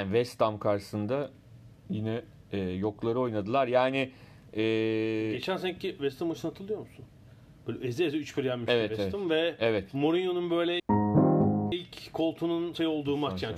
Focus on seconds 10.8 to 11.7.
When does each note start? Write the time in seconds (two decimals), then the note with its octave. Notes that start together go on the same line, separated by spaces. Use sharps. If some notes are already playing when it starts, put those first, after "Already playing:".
10.89 G#2 A#5
11.14 D#3 G3 C4 F4
11.40 G#2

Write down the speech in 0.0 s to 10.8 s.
West Ham karşısında yine e, yokları oynadılar. Yani e, Geçen seneki West Ham maçını hatırlıyor musun? Böyle eze eze 3-1 yenmişti Evet, West evet. Ham ve Evet. Mourinho'nun böyle